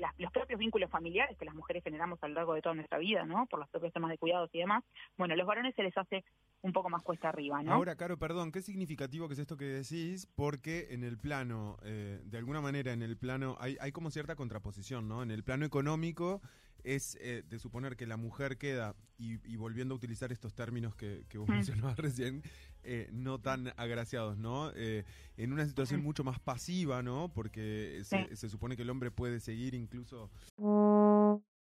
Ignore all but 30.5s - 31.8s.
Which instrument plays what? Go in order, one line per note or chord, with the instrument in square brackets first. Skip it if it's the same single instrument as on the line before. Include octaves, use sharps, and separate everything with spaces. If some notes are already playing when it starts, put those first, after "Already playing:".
[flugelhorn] G#3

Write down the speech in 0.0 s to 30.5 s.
los propios vínculos familiares que las mujeres generamos a lo largo de toda nuestra vida, ¿no? Por los propios temas de cuidados y demás. Bueno, a los varones se les hace un poco más cuesta arriba, ¿no? Ahora, Caro, perdón, qué significativo que es esto que decís, porque en el plano, eh, de alguna manera, en el plano, hay, hay como cierta contraposición, ¿no? En el plano económico es eh, de suponer que la mujer queda, y, volviendo a utilizar estos términos que, vos mm. mencionabas recién, eh, no tan agraciados, ¿no? en una situación mm. mucho más pasiva, ¿no? Porque se, se, supone que el hombre puede seguir incluso